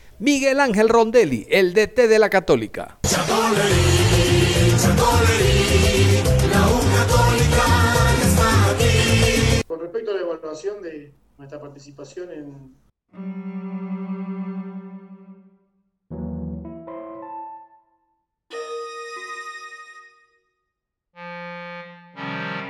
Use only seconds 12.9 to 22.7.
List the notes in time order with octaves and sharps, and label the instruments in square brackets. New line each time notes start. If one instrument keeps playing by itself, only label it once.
[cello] F#3 G3
[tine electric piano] D#2 E3 F#3 A#3
E4
E4 C5 C#5 B5 C6
A5
[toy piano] E4 A#4 D#5 [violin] D#6 A#6
[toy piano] F#4
[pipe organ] F3
C3 D#3 F3 G3 C#4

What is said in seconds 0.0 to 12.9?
Miguel Ángel Rondelli, el DT de la Católica. Con respecto a la evaluación de nuestra participación en